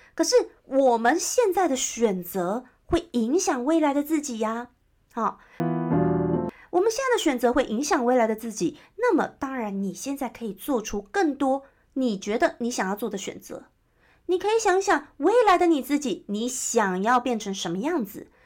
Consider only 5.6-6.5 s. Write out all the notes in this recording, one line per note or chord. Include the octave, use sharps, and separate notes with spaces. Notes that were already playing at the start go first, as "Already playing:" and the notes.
Already playing: E3 B3 F4
E2 B2 G3 D4 F4
F3 A3 C4